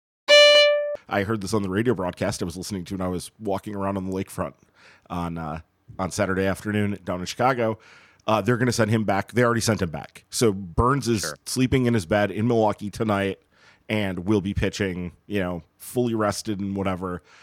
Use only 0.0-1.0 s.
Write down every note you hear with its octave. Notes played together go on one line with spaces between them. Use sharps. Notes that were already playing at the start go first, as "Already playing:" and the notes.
D5